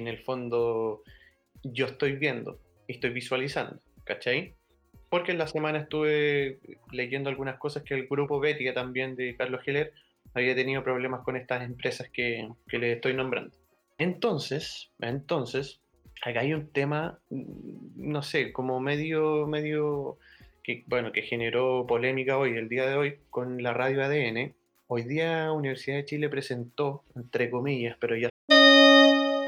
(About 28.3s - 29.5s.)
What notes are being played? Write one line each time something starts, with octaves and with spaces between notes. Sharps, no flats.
C#4 D#5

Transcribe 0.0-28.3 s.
en el fondo yo estoy viendo y estoy visualizando. ¿Cachai? Porque en la semana estuve leyendo algunas cosas que el grupo Betia también de Carlos Heller había tenido problemas con estas empresas que, que les estoy nombrando. Entonces, entonces, acá hay un tema, mm, no sé, como medio, medio, que, bueno, que generó polémica hoy, el día de hoy, con la radio ADN. Hoy día Universidad de Chile presentó, entre comillas, pero ya